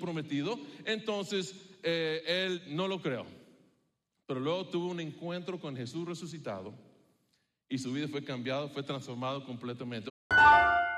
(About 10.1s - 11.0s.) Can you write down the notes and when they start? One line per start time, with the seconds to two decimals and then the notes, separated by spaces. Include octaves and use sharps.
10.31 F#6
10.38 A5
10.45 D6
10.52 F5